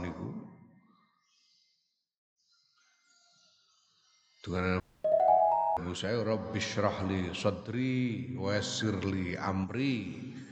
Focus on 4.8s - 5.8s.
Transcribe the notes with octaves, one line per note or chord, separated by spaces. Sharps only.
D#5
E5
F#5
G#5
A#5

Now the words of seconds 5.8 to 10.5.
Nabi Musa Rabbi syrah li sadri wa yassir li amri